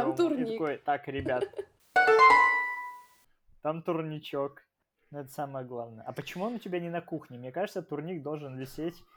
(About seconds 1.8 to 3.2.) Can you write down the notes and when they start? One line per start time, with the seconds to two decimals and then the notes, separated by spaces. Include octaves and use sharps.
1.96 F#5
2.07 A4
2.19 C6
2.30 B5